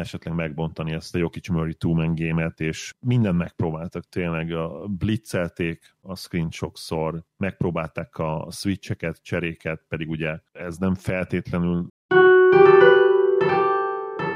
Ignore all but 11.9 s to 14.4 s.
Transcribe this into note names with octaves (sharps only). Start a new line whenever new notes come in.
F#4
G4
A4
B4
A4
G4
A4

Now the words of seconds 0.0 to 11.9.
esetleg megbontani ezt a Jokic Murray two-man game és mindent megpróbáltak. Tényleg, a blitzelték a screen sokszor, megpróbálták a switcheket, cseréket, pedig ugye ez nem feltétlenül